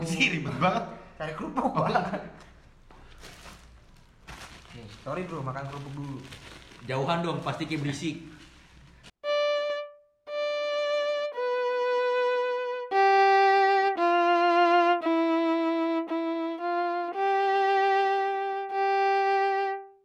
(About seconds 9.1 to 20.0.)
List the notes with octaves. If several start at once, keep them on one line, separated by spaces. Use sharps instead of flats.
D5
D5
B4
G4
F4
E4
E4
F4
G4
G4